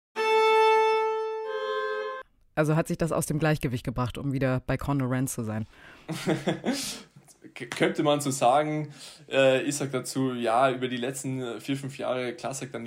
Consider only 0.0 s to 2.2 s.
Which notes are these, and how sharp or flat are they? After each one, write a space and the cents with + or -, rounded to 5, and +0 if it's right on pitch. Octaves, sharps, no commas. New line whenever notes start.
A4 +0 A5 +0
G#4 +45 C5 +0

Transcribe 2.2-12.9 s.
Also hat sich das aus dem Gleichgewicht gebracht, um wieder bei Conor Rand zu sein? könnte man so sagen, äh, ich sag dazu, ja, über die letzten äh, vier, fünf Jahre, klar sagt dann